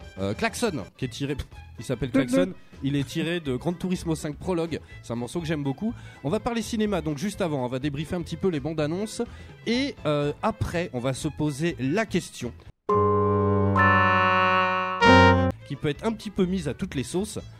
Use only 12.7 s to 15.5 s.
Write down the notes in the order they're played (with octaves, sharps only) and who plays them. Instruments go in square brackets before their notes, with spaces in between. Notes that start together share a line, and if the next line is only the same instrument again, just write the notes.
[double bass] G2 [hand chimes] G#4 C6
[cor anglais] F#3 [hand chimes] C6 E6 A6
[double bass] F#2 C4 [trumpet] A#4